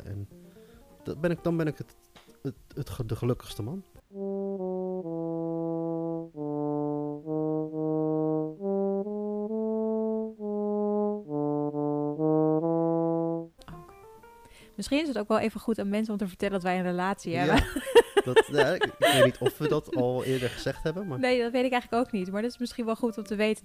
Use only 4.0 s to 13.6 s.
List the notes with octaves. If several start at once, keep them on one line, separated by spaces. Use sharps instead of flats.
G3
F#3
E3
D3
D#3
D#3
G3
G#3
A3
G#3
D3
D3
D#3
E3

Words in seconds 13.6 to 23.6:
Ook. Misschien is het ook wel even goed aan mensen om te vertellen dat wij een relatie hebben. Dat, ja, ik, ik weet niet of we dat al eerder gezegd hebben, maar Nee, dat weet ik eigenlijk ook niet. Maar dat is misschien wel goed om te weten.